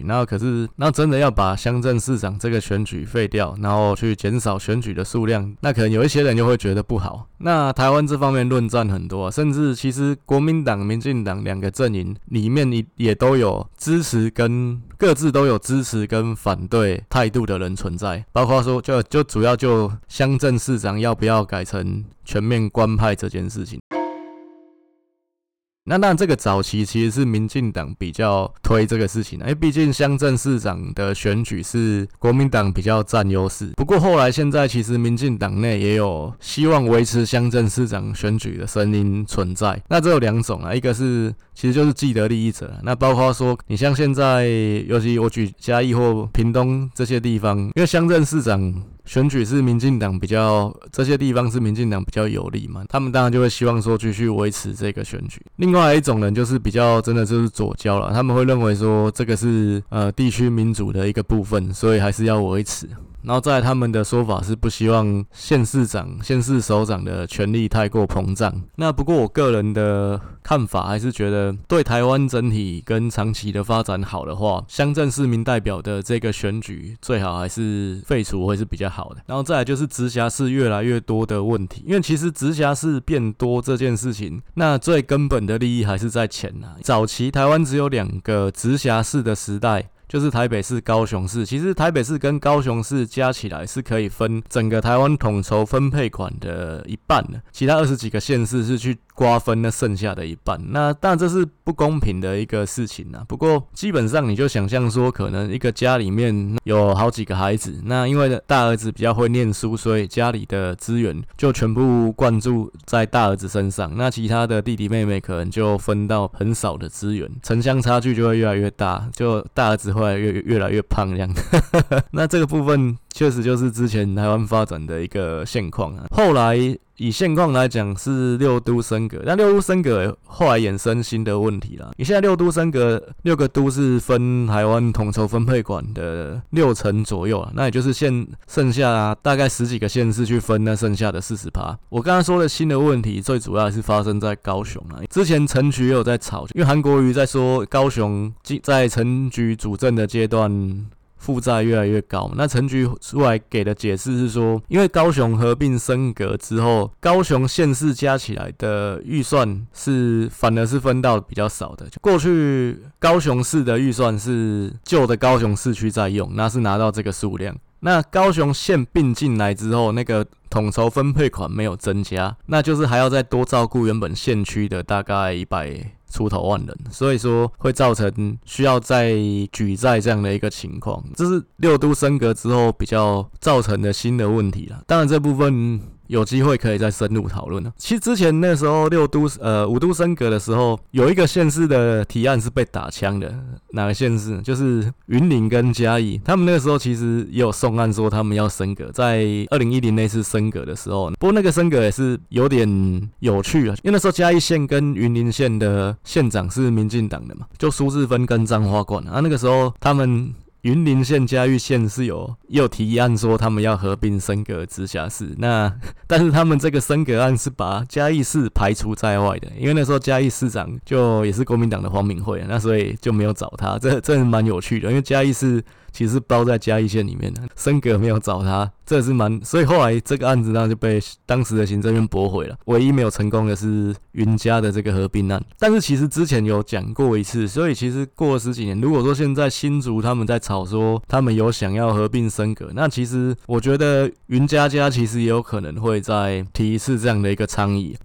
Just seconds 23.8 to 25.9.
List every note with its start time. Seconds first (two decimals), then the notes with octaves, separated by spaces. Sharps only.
23.91 D#4 F4 C5 E5 F5 A#5